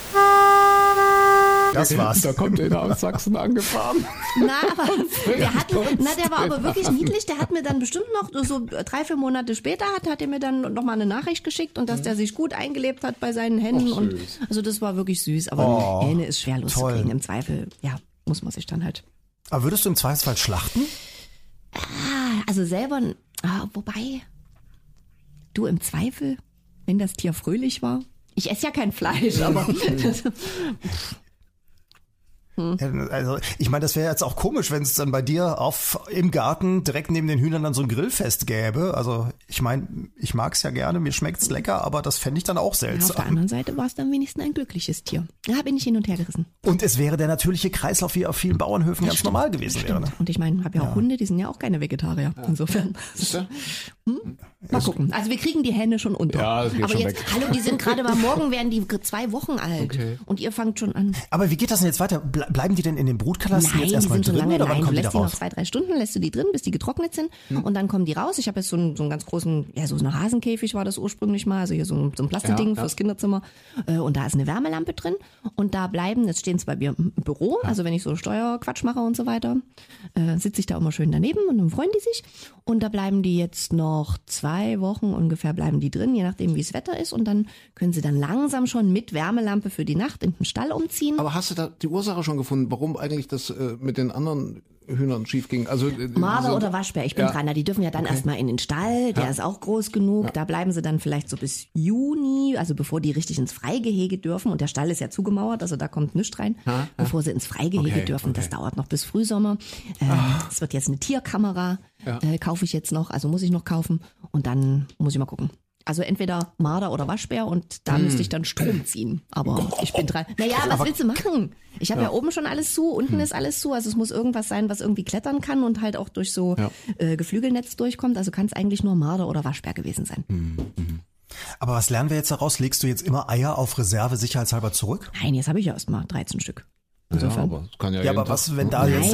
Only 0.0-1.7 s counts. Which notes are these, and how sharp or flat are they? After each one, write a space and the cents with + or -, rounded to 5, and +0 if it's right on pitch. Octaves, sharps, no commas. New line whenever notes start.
G4 +35
G4 +20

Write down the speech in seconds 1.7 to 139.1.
Das war's. Da kommt einer aus Sachsen angefahren. Na, aber der hat, na, der war aber wirklich niedlich. Der hat mir dann bestimmt noch so drei, vier Monate später hat, hat er mir dann noch mal eine Nachricht geschickt und dass der sich gut eingelebt hat bei seinen Händen Ach, und also das war wirklich süß. Aber Hähne ist schwer loszukriegen. Im Zweifel, ja, muss man sich dann halt. Aber würdest du im Zweifelsfall schlachten? Ah, Also selber, ah, wobei du im Zweifel, wenn das Tier fröhlich war. Ich esse ja kein Fleisch, aber das, Ja, Also ich meine, das wäre jetzt auch komisch, wenn es dann bei dir auf im Garten direkt neben den Hühnern dann so ein Grillfest gäbe. Also ich meine, ich mag's ja gerne, mir schmeckt's lecker, aber das fände ich dann auch ja, auf der seltsam. anderen Seite war es dann wenigstens ein glückliches Tier. Da bin ich hin und her gerissen. Und es wäre der natürliche Kreislauf, wie auf vielen Bauernhöfen ganz normal gewesen wäre. ne? Und ich meine, habe ja auch Hunde, die sind ja auch keine Vegetarier. Insofern. Hm? Mal gucken. Also wir kriegen die Hände schon unter. Ja, das geht Aber schon jetzt, weg. hallo, die sind gerade mal morgen werden die zwei Wochen alt. Okay. Und ihr fangt schon an. Aber wie geht das denn jetzt weiter? Ble bleiben die denn in den Brutkasten Nein, jetzt die erstmal sind schon drin lange oder wann nein. Du kommen lässt die noch raus? zwei, drei Stunden, lässt du die drin, bis die getrocknet sind. Und dann kommen die raus. Ich habe jetzt so einen, so einen ganz großen, ja, so eine Hasenkäfig war das ursprünglich mal. Also hier so ein, so ein Plastikding Ja, ja. fürs Kinderzimmer. Äh, Und da ist eine Wärmelampe drin. Und da bleiben, jetzt stehen sie bei mir im Büro. Also wenn ich so Steuerquatsch mache und so weiter, äh, sitze ich da immer schön daneben und dann freuen die sich. Und da bleiben die jetzt noch zwei Wochen ungefähr bleiben die drin, je nachdem wie das Wetter ist. Und dann können sie dann langsam schon mit Wärmelampe für die Nacht in den Stall umziehen. Aber hast du da die Ursache schon gefunden, warum eigentlich das äh, mit den anderen Hühnern schief ging? Also äh, Marder so- oder Waschbär, ich bin Ja. dran. Na, die dürfen ja dann erstmal in den Stall, der ist auch groß genug. Da bleiben sie dann vielleicht so bis Juni, also bevor die richtig ins Freigehege dürfen. Und der Stall ist ja zugemauert, also da kommt nichts rein. Bevor sie ins Freigehege Okay, dürfen, das okay. dauert noch bis Frühsommer. Ähm, Es wird jetzt eine Tierkamera, Ja. äh, kaufe ich jetzt noch, also muss ich noch kaufen. Und dann muss ich mal gucken. Also entweder Marder oder Waschbär und da müsste ich dann Strom ziehen. Aber ich bin dran. Naja, was willst du machen? Ich habe ja. oben schon alles zu, unten ist alles zu. Also es muss irgendwas sein, was irgendwie klettern kann und halt auch durch so Ja. äh, Geflügelnetz durchkommt. Also kann es eigentlich nur Marder oder Waschbär gewesen sein. Aber was lernen wir jetzt daraus? Legst du jetzt immer Eier auf Reserve sicherheitshalber zurück? Nein, jetzt habe ich ja erst mal 13 Stück. Ja, Insofern. aber es kann ja, Ja, aber was, wenn da jetzt...